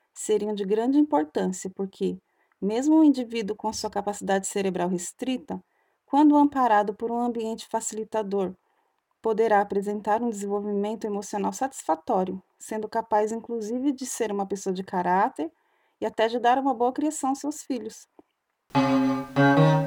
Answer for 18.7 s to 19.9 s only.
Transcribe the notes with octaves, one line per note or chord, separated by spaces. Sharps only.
C3
C#3
D#3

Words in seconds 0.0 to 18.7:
seriam de grande importância, porque, mesmo o indivíduo com sua capacidade cerebral restrita, quando amparado por um ambiente facilitador, poderá apresentar um desenvolvimento emocional satisfatório, sendo capaz inclusive de ser uma pessoa de caráter e até de dar uma boa criação aos seus filhos.